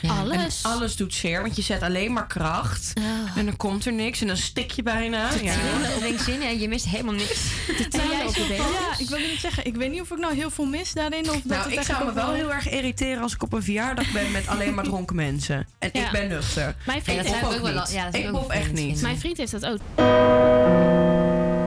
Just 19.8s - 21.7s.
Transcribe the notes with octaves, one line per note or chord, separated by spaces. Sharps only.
G#1 B3 D#4
D#3
D#3
F3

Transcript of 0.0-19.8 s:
Alles. En alles doet zeer, want je zet alleen maar kracht. En dan komt er niks en dan stik je bijna. Ja. Links in en je mist helemaal niks. Jij ja, ik wilde niet zeggen, ik weet niet of ik nou heel veel mis daarin. Of dat Nou, het ik eigenlijk zou me wel heel erg irriteren als ik op een verjaardag ben met alleen maar dronken mensen. En Ja. ik ben nuchter. Mijn vriend, heeft dat ook ook wel- niet. ja, dat ik pop echt niet. Mijn vriend heeft dat ook.